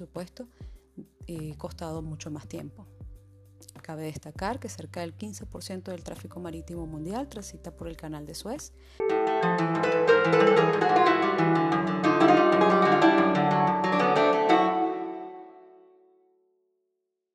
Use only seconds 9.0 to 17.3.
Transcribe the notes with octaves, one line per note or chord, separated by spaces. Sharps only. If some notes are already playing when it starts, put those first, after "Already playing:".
Already playing: G4 A4
A2
A3
F3
E3
G#2
A4 B4
G#2
G#2 A#4 C5
E3
A4 B4
G3
A4
E3 G#4 A#4
G#2
F#4 G#4
G#2
F4
G#2 E4 F#4
G3
E3
D3
F#2
D3
D3 D#4 F4
G3 E4
D#4 F4
G3
F#2
G#4
G3 G4
D3 F#4
F4
G3 D4 E4
F#2
D3
F#3
F#2
F#3
D4
D3 B3 C#4
A3 C4 D4
A3
F#2 E4 F#4